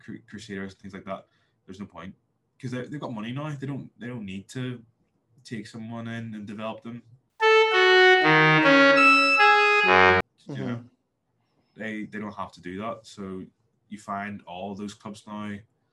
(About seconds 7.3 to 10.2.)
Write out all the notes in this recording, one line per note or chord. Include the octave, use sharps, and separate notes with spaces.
A4
F#4
D#3
C#4
E6
G#4
F#2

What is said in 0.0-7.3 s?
Crusaders and things like that. There's no point because they've got money now. They don't they don't need to take someone in and develop them.